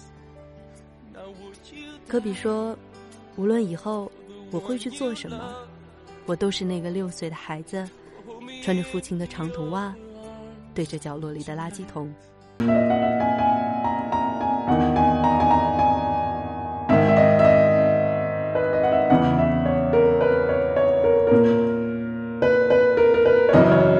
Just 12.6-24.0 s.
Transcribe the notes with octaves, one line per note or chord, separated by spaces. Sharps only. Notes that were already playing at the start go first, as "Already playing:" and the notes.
Already playing: A#2
E5
D#5
F#5
E5
G#5
G#5
A#5
A#5
G#5
E2 D#3 F#5
G#5
A#5
G#5
A#5
G#5
G#2 D#3 E5
E5
D#5
E5
D#5
B4
D#5
F#5
E5
E2 C#3 E3 F#5
E5
C#5
A#4
B4
C#5
C#5
A#4
A#2 A#4
B4
B4
A#4
A#4
B4
C#5
F#2 C#3 E3 D#5
C#5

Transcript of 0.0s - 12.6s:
科比说：“无论以后我会去做什么，我都是那个六岁的孩子，穿着父亲的长筒袜，对着角落里的垃圾桶，